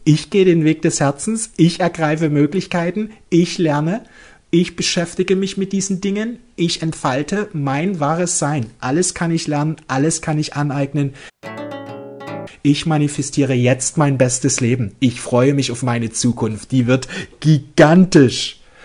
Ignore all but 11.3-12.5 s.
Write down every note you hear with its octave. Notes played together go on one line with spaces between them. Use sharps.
A2 F#3 A3 E4
D4
C#4
B2 G#3
C#4
A2 E3 G3 D4